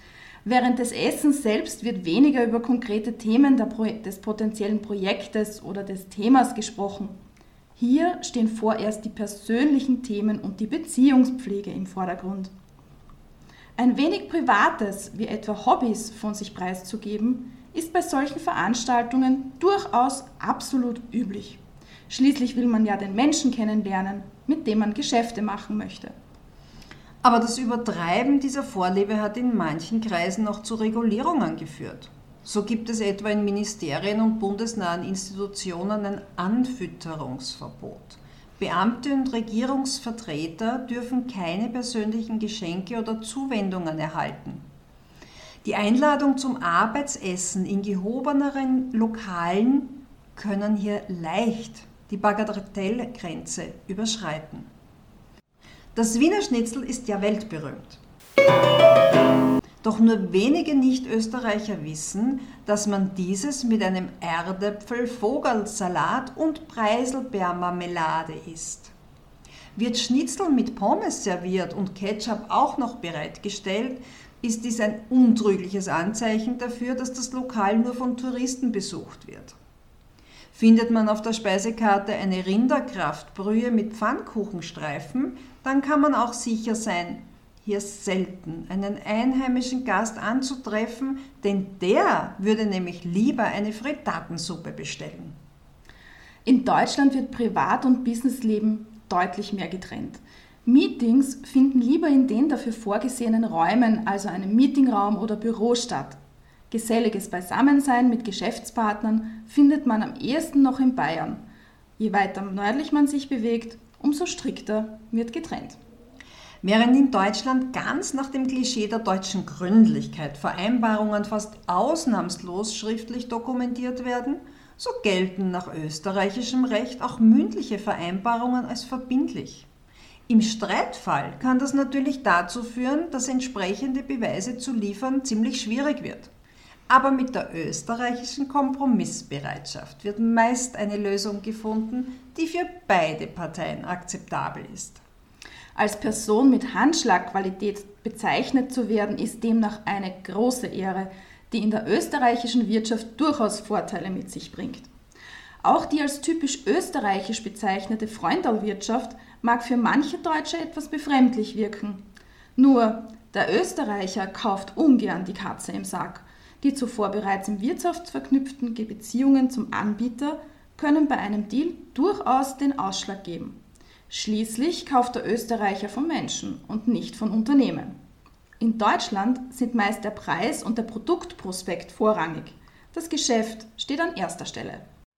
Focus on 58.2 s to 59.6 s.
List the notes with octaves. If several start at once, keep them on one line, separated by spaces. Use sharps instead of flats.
C#5
E2 C3 E3 D5
C5 D5
D5 E5
C#5 D#5
E2 C3 E3 G#3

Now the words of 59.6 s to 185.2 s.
Doch nur wenige Nicht-Österreicher wissen, dass man dieses mit einem Erdäpfel, Vogelsalat und Preiselbeermarmelade isst. Wird Schnitzel mit Pommes serviert und Ketchup auch noch bereitgestellt, ist dies ein untrügliches Anzeichen dafür, dass das Lokal nur von Touristen besucht wird. Findet man auf der Speisekarte eine Rinderkraftbrühe mit Pfannkuchenstreifen, dann kann man auch sicher sein, hier selten einen einheimischen Gast anzutreffen, denn der würde nämlich lieber eine Frittatensuppe bestellen. In Deutschland wird Privat- und Businessleben deutlich mehr getrennt. Meetings finden lieber in den dafür vorgesehenen Räumen, also einem Meetingraum oder Büro statt. Geselliges Beisammensein mit Geschäftspartnern findet man am ehesten noch in Bayern. Je weiter nördlich man sich bewegt, umso strikter wird getrennt. Während in Deutschland ganz nach dem Klischee der deutschen Gründlichkeit Vereinbarungen fast ausnahmslos schriftlich dokumentiert werden, so gelten nach österreichischem Recht auch mündliche Vereinbarungen als verbindlich. Im Streitfall kann das natürlich dazu führen, dass entsprechende Beweise zu liefern ziemlich schwierig wird. Aber mit der österreichischen Kompromissbereitschaft wird meist eine Lösung gefunden, die für beide Parteien akzeptabel ist. Als Person mit Handschlagqualität bezeichnet zu werden, ist demnach eine große Ehre, die in der österreichischen Wirtschaft durchaus Vorteile mit sich bringt. Auch die als typisch österreichisch bezeichnete Freundalwirtschaft mag für manche Deutsche etwas befremdlich wirken. Nur, der Österreicher kauft ungern die Katze im Sack die zuvor bereits im Wirtschaft verknüpften Beziehungen zum Anbieter können bei einem Deal durchaus den Ausschlag geben. Schließlich kauft der Österreicher von Menschen und nicht von Unternehmen. In Deutschland sind meist der Preis und der Produktprospekt vorrangig. Das Geschäft steht an erster Stelle.